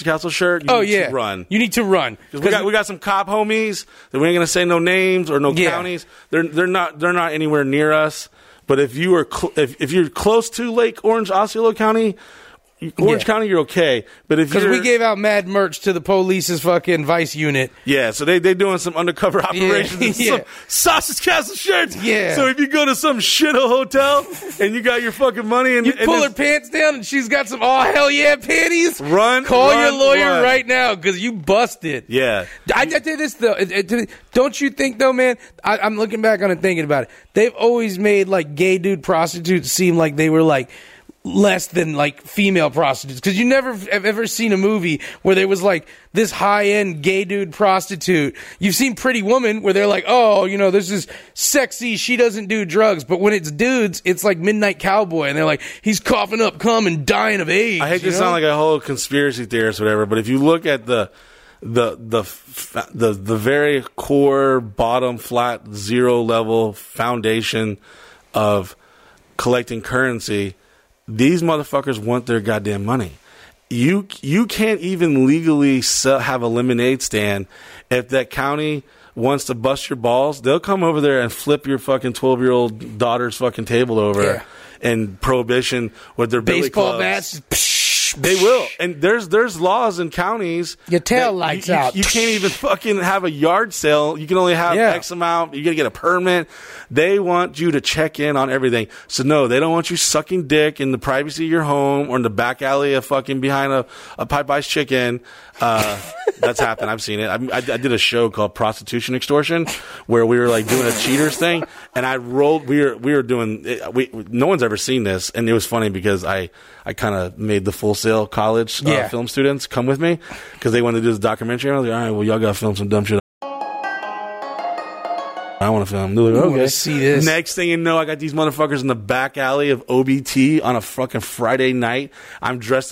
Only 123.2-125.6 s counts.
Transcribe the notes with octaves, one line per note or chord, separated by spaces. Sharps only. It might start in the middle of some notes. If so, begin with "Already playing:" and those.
C#4
G#5
G4
G#3
C#4
F5
D#5
F5
C#5
F#5